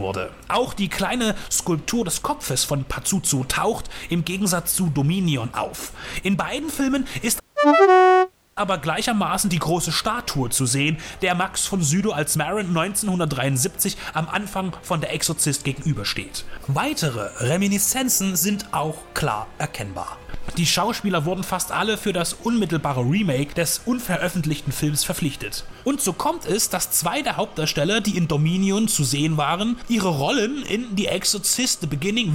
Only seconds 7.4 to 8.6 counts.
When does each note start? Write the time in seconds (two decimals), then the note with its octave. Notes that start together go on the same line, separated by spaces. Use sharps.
7.58 D5
7.65 D4
7.72 E5
7.80 G4
7.87 F#4